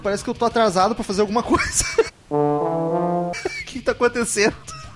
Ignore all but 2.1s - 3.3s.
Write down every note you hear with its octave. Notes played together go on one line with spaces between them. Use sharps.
D3
E3
F3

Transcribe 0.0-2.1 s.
parece que eu tô atrasado pra fazer alguma coisa.